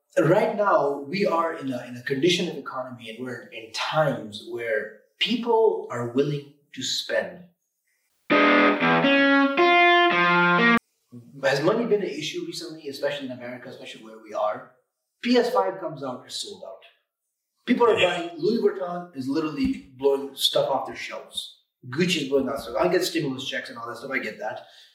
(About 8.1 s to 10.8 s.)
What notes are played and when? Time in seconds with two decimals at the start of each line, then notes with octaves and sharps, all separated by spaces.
8.32 G#3 D4
8.82 E2
9.04 C#4
9.58 F4
10.11 F3
10.58 A#3